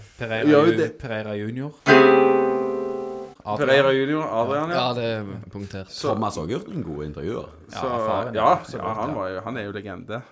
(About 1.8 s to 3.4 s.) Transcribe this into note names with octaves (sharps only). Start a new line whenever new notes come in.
C#3 A3 B3 C4 G4 G#4